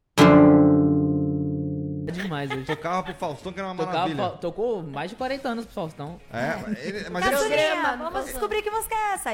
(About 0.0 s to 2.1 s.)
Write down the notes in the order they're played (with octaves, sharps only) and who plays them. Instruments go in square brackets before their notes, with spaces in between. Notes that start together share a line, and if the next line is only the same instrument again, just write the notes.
[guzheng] F#2 D3 F3 G4 C5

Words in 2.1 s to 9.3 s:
está demais hoje. Tocava pro Faustão, que era uma Tocava, maravilha. tocou mais de 40 anos pro Faustão. É, ele- mas ele, Caçulinha, Programa, vamos programa. descobrir que música é essa.